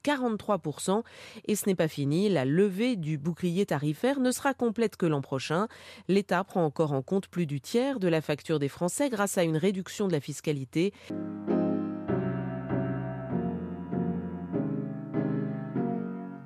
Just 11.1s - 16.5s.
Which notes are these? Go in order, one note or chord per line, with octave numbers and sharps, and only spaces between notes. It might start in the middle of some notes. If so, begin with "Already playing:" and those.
Already playing: G#2 F3 G#3 C4 D#4
G#2 F3 G#3 C4 D#4
C2 C3 F#3 C#4
C2 C3 F#3 C#4
F2 C#3 F#3 A#3
F2 C#3 F#3 A#3
C3 D#3 G#3 C#4
C3 D#3 G#3 C#4
C#3 F#3 A#3